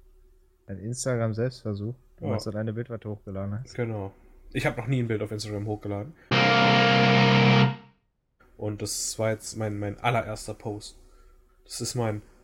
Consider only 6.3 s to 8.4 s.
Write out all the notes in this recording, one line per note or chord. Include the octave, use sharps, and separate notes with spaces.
C2 A#3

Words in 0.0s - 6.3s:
Ein Instagram-Selbstversuch. Du Ja. meinst, dass eine Bild, was du hochgeladen hast. Genau. Ich habe noch nie ein Bild auf Instagram hochgeladen.